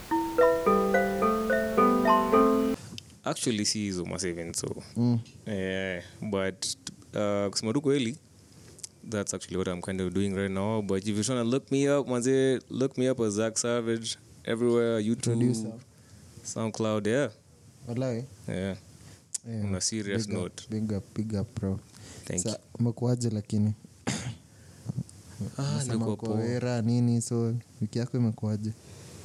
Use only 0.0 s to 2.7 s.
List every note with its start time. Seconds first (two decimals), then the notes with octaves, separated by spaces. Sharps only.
0.11 E4
0.38 B4 E5 B5
0.66 G3 A4
0.94 C5 F5
1.22 A3 A4
1.50 C5 E5
1.77 G3 B3 A4
2.05 E5 A5 C6
2.32 A3 C4 A4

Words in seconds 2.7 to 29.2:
actually si hizo ma so mm. yeah, but uh, kusema tu kweli that's actually what i'm kind of doing right now but if you're trying to look me up manze look me up as Zach Savage everywhere YouTube Producer. SoundCloud yeah walai yeah Yeah. On a serious Big up, note. big up, big up, bro. thank Sa- you umekuaje lakini ah, nini so wiki yako imekuaje